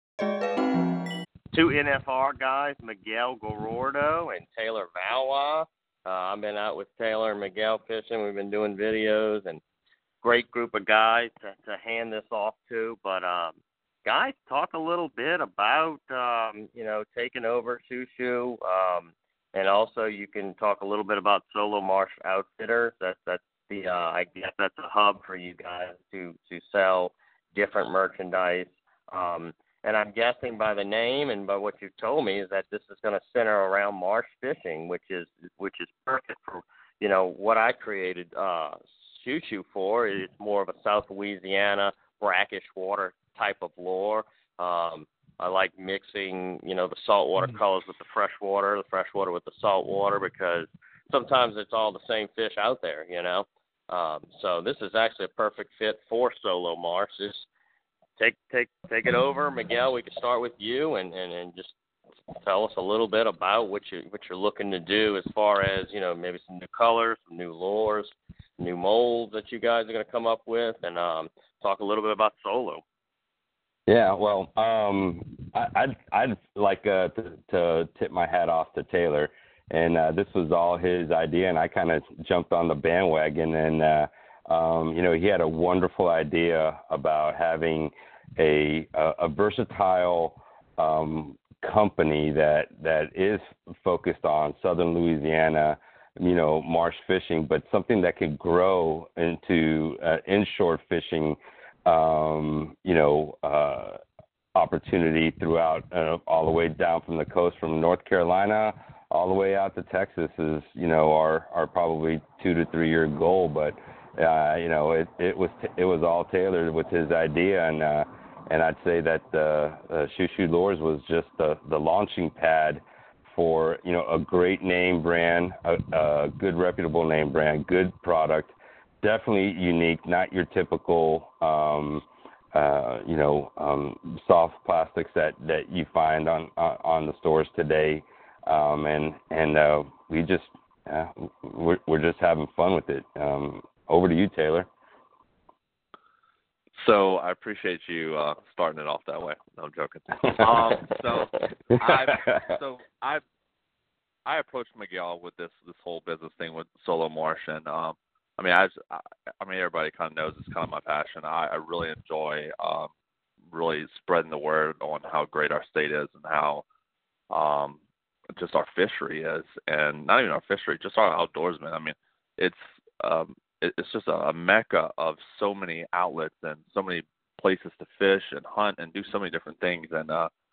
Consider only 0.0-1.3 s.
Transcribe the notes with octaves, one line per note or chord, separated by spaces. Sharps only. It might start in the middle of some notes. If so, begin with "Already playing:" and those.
G#3 G#4 D5 D#5
B4 F5
C4 D#4 F#4 G5
F3
B6 F#7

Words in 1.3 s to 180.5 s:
two NFR guys, Miguel Gorordo and Taylor Valois. Uh, I've been out with Taylor and Miguel fishing. We've been doing videos and great group of guys to, to hand this off to. But um, guys, talk a little bit about um, you know taking over Shu, um, and also you can talk a little bit about Solo Marsh Outfitters. That's that's the uh, I guess that's a hub for you guys to to sell different merchandise. Um, and I'm guessing by the name and by what you've told me is that this is going to center around marsh fishing, which is which is perfect for you know what I created uh, Shu-Shu for. It's more of a South Louisiana brackish water type of lure. Um, I like mixing, you know, the saltwater mm-hmm. colors with the fresh water, the fresh water with the salt water, because sometimes it's all the same fish out there, you know. Um, so this is actually a perfect fit for solo marsh. Just take take take it over, Miguel. We can start with you and and, and just tell us a little bit about what you what you're looking to do as far as you know maybe some new colors, some new lures, new molds that you guys are going to come up with, and um, talk a little bit about solo. Yeah, well, um, I, I'd I'd like uh, to, to tip my hat off to Taylor, and uh, this was all his idea, and I kind of jumped on the bandwagon, and uh, um, you know, he had a wonderful idea about having a a, a versatile um, company that that is focused on southern Louisiana, you know, marsh fishing, but something that could grow into uh, inshore fishing um, you know, uh, opportunity throughout uh, all the way down from the coast from North Carolina all the way out to Texas is, you know, our our probably two to three year goal. But uh, you know, it it was it was all tailored with his idea, and uh, and I'd say that uh, uh, Shu Lures was just the the launching pad for you know a great name brand, a, a good reputable name brand, good product, definitely unique, not your typical, um, uh, you know, um, soft plastics that that you find on on, on the stores today. Um, and and uh, we just uh, we're we're just having fun with it. Um, over to you, Taylor. So I appreciate you uh, starting it off that way. No, I'm joking. Um, so I so I I approached Miguel with this this whole business thing with Solo Marsh, and um, I mean, as I, I mean, everybody kind of knows it's kind of my passion. I, I really enjoy um, really spreading the word on how great our state is and how um, just our fishery is, and not even our fishery, just our outdoorsmen. I mean, it's um, it's just a, mecca of so many outlets and so many places to fish and hunt and do so many different things, and uh,